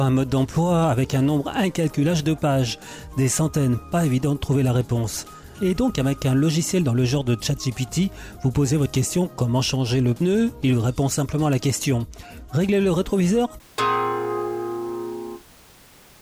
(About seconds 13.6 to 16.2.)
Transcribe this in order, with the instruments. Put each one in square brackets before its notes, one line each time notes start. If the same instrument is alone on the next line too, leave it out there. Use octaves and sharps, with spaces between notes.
[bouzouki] A#2 C4 G#4 F#5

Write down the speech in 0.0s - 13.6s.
un mode d'emploi avec un nombre incalculable de pages, des centaines, pas évident de trouver la réponse. Et donc avec un logiciel dans le genre de ChatGPT, vous posez votre question comment changer le pneu? Il répond simplement à la question. Régler le rétroviseur?